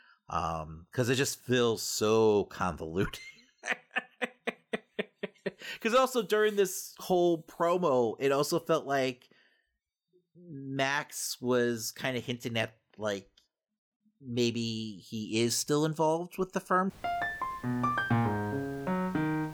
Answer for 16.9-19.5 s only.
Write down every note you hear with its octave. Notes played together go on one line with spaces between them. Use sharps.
F5
A6
C6
B2
D6
G6
A#2
G#2
C#3
F#3
D#3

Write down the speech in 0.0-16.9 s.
Um, cause it just feels so convoluted. Cause also during this whole promo, it also felt like Max was kind of hinting at like maybe he is still involved with the firm.